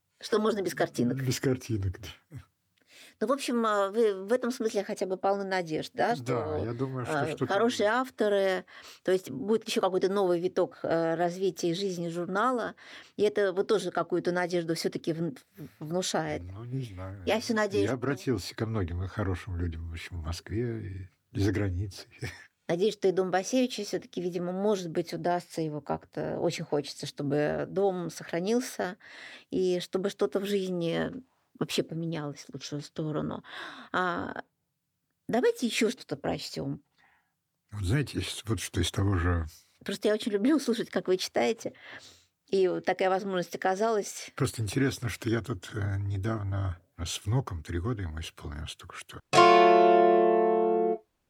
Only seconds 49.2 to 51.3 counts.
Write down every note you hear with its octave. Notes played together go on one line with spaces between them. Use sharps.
F#3 A3 F4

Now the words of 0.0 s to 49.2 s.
Что можно без картинок. без картинок. да. Ну, в общем, а, вы в этом смысле хотя бы полны надежд, да? Что Да, я думаю, что а, что-то... хорошие авторы, то есть будет еще какой-то новый виток э, развития жизни журнала, и это вот тоже какую-то надежду все-таки внушает. Ну, не знаю. Я все надеюсь. Я что- обратился ко многим хорошим людям в общем, в Москве и и за границей. Надеюсь, что и дом Басевича все-таки, видимо, может быть, удастся его как-то. Очень хочется, чтобы дом сохранился и чтобы что-то в жизни вообще поменялось в лучшую сторону. А давайте еще что-то прочтем. Вот знаете, вот что из того же... Просто я очень люблю слушать, как вы читаете. И вот такая возможность оказалась. Просто интересно, что я тут э, недавно с внуком, три года ему исполнилось только что,